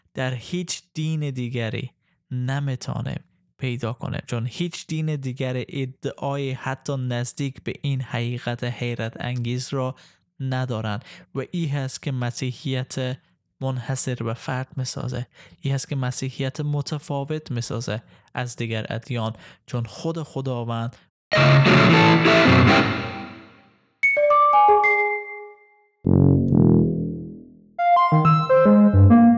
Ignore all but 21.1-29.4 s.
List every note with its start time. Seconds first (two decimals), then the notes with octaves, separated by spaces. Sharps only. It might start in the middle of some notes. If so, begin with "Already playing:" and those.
21.33 C#3 A3 D#5
21.66 A#2 D3 F3 F#3 G#3 A3
21.89 E3 A4
22.25 E4 G4 A4 E5
22.45 F#2 B2 C4
22.66 G#2 G3 C#4 E4 A#4 G5
24.03 C#7
24.17 D5
24.30 D6
24.53 G#5
24.68 G#4
24.84 C7
26.05 F#1
26.51 E1
27.78 F5
27.96 C6
28.12 D#3
28.25 E6
28.50 C5
28.66 G#3
28.93 G2
29.10 A#3